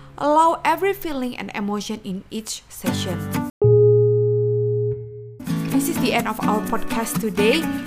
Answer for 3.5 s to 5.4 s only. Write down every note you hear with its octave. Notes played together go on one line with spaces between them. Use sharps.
A#2 G#4